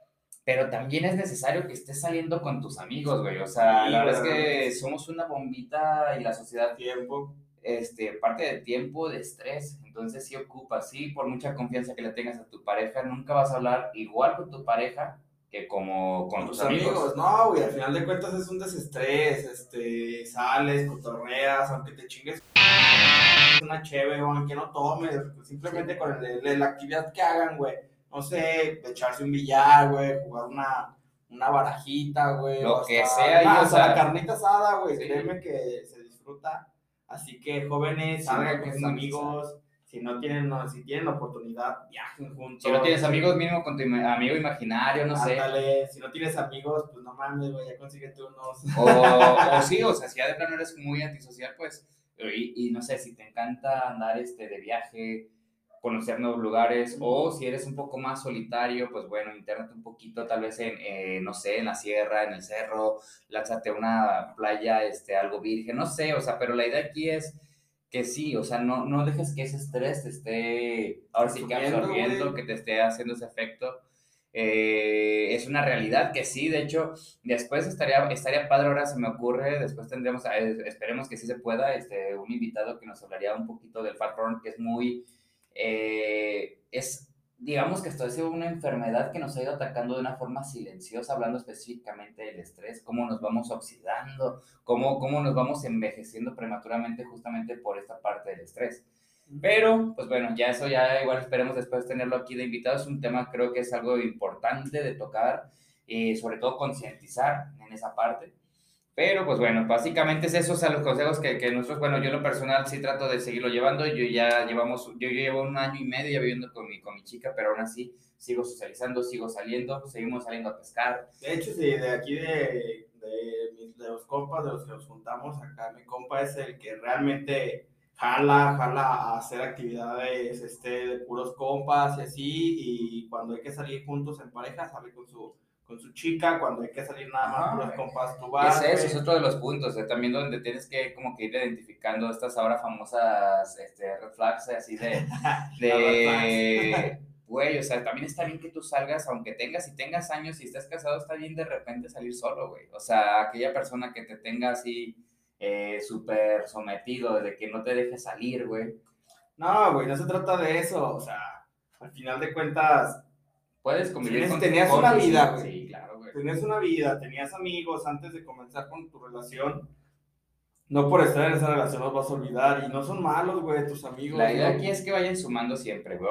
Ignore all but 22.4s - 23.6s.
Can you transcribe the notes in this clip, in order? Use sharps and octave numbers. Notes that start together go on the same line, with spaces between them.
B2 G3
C3 B3
G#2
D3
G2 F4
D3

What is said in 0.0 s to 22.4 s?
pero también es necesario que estés saliendo con tus amigos, güey. O sea, Sí, la verdad es que somos una bombita y la sociedad Tiempo. este, parte de tiempo, de estrés. Entonces sí ocupa, sí, por mucha confianza que le tengas a tu pareja, nunca vas a hablar igual con tu pareja que como con, tus amigos. No, güey, al final de cuentas es un desestrés, este, sales, cotorreas, aunque te chingues